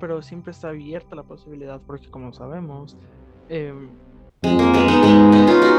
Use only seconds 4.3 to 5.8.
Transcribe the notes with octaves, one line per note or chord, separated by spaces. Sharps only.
F2 G#3
A#3
G#3 B3
B3 D#4
G#2 G#3 B3
B3 D#4
C#4 F4
D#4 F#4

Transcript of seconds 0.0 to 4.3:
Pero siempre está abierta la posibilidad porque como sabemos, em,